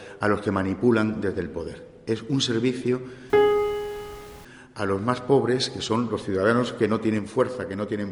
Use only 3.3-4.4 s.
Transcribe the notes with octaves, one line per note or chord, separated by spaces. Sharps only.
G#4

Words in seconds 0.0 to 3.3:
a los que manipulan desde el poder. Es un servicio